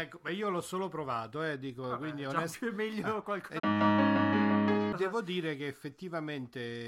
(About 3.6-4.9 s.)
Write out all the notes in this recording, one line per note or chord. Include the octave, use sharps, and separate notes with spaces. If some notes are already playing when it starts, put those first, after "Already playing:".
G#2
G#2
C#4
G#2
G#3
G#2
G#4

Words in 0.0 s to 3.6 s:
Ecco, ma io l'ho solo provato, eh, dico, Vabbè, quindi onest- meglio Ah, qualcosa.